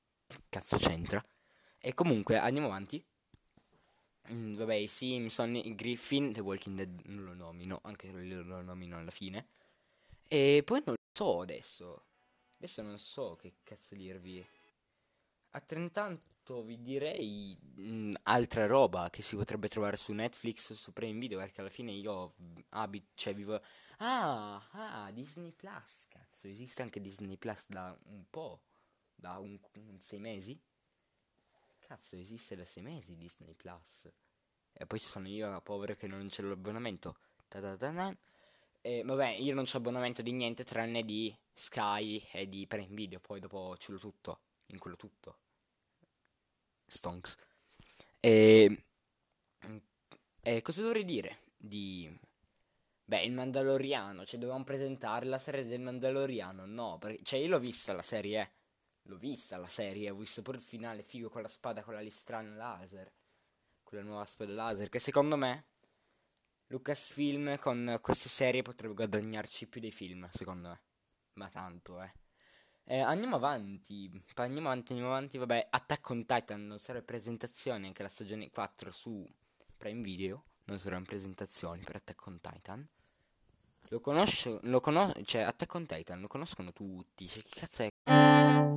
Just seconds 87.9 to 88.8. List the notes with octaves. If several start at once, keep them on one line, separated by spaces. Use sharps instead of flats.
D3 C4 D4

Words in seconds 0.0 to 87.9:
Cazzo c'entra? E comunque, andiamo avanti. Mm, vabbè, i Simpson, i Griffin, The Walking Dead non lo nomino, anche se lo nomino alla fine. E poi non lo so adesso. Adesso non so che cazzo dirvi. A Trentanto vi direi mh, mm, altra roba che si potrebbe trovare su Netflix o su Prime Video perché alla fine io abito, cioè vivo... Ah, ah, Disney Plus, cazzo, esiste anche Disney Plus da un po', da un, un sei mesi? Cazzo, esiste da sei mesi Disney Plus. E poi ci sono io, povero, che non c'è l'abbonamento. E vabbè, io non c'ho abbonamento di niente tranne di Sky e di Prime Video. Poi dopo ce l'ho tutto. In quello tutto. Stonks. E. E cosa dovrei dire? Di. Beh, il Mandaloriano. Cioè, dovevamo presentare la serie del Mandaloriano. No, perché. Cioè, io l'ho vista la serie, eh. L'ho vista la serie, ho visto pure il finale figo con la spada con la listrana laser. Quella nuova spada laser. Che secondo me Lucasfilm con queste serie potrebbe guadagnarci più dei film, secondo me. Ma tanto, eh. Eh andiamo avanti. Andiamo avanti, andiamo avanti. Vabbè, Attack on Titan non sarà in presentazione anche la stagione 4 su Prime Video. Non sarà in presentazioni per Attack on Titan. Lo conosco, lo conosco, cioè Attack on Titan lo conoscono tutti, cioè che cazzo è